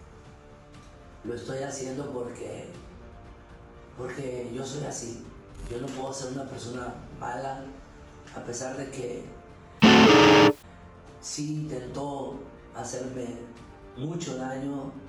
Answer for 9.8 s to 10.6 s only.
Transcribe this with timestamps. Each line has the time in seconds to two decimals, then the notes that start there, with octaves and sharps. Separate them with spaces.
9.83 A3 C4 D#4 F#4 A4
10.06 D4 D#4 G#4 A4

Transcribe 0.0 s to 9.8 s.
lo estoy haciendo porque, porque yo soy así. Yo no puedo ser una persona mala a pesar de que